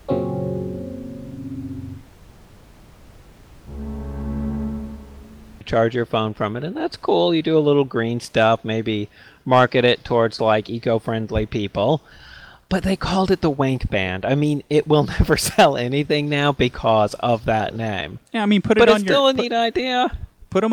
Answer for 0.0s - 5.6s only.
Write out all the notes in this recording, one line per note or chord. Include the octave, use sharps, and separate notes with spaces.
F#2 A#2 C#3 F#3 C4 C#4
C#2 A3